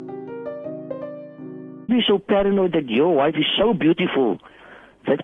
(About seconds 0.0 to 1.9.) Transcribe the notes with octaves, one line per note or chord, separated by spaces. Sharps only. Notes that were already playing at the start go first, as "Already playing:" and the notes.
Already playing: C3 D#3 F#3
G4
A#4
D5
C3 D#3 F#3 D#5
C5
D5
C3 D#3 F#3